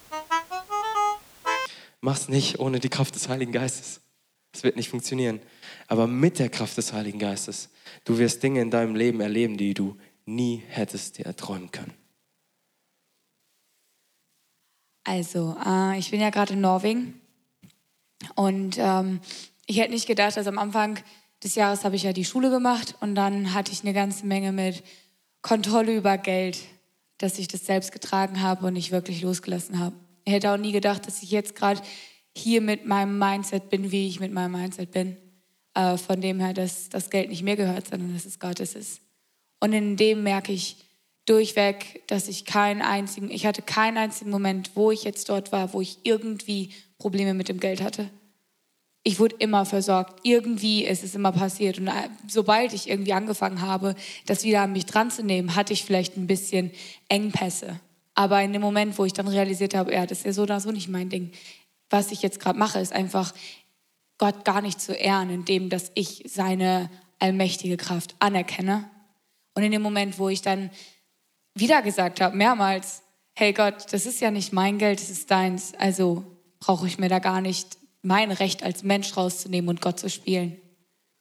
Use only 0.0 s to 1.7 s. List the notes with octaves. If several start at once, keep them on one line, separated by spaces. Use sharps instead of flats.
D#4
E4
F#4
G#4
A4
G#4
E4 A4 C5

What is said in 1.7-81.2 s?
Mach's nicht ohne die Kraft des Heiligen Geistes. Es wird nicht funktionieren. Aber mit der Kraft des Heiligen Geistes, du wirst Dinge in deinem Leben erleben, die du nie hättest dir erträumen können. Also, äh, ich bin ja gerade in Norwegen und ähm, ich hätte nicht gedacht, also am Anfang des Jahres habe ich ja die Schule gemacht und dann hatte ich eine ganze Menge mit Kontrolle über Geld, dass ich das selbst getragen habe und nicht wirklich losgelassen habe. Ich hätte auch nie gedacht, dass ich jetzt gerade hier mit meinem Mindset bin, wie ich mit meinem Mindset bin. Äh, von dem her, dass das Geld nicht mir gehört, sondern dass es Gottes ist. Und in dem merke ich durchweg, dass ich keinen einzigen, ich hatte keinen einzigen Moment, wo ich jetzt dort war, wo ich irgendwie Probleme mit dem Geld hatte. Ich wurde immer versorgt. Irgendwie ist es immer passiert. Und äh, sobald ich irgendwie angefangen habe, das wieder an mich dran zu nehmen, hatte ich vielleicht ein bisschen Engpässe. Aber in dem Moment, wo ich dann realisiert habe, ja, das ist ja so oder so nicht mein Ding, was ich jetzt gerade mache, ist einfach Gott gar nicht zu ehren, indem dass ich seine allmächtige Kraft anerkenne. Und in dem Moment, wo ich dann wieder gesagt habe, mehrmals, hey Gott, das ist ja nicht mein Geld, das ist deins, also brauche ich mir da gar nicht mein Recht als Mensch rauszunehmen und Gott zu spielen.